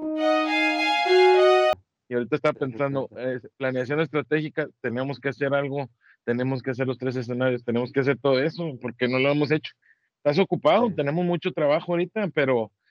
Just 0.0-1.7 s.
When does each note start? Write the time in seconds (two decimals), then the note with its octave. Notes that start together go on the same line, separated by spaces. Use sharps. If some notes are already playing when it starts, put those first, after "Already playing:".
Already playing: D#4
0.17 D#5 F#5
0.47 F5 G#5
0.77 F5 G#5
1.06 F#4 F5 G#5
1.36 D#5 F#5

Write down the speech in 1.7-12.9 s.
Y ahorita estaba pensando, planeación estratégica, tenemos que hacer algo, tenemos que hacer los tres escenarios, tenemos que hacer todo eso, porque no lo hemos hecho. Estás ocupado, tenemos mucho trabajo ahorita, pero